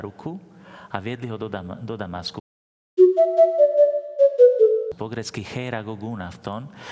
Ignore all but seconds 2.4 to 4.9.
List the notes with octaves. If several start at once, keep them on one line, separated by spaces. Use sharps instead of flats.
F#4
E5
E5
D5
D5
C#5
B4
A4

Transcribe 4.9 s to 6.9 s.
Po grecky cheiragogúnafton,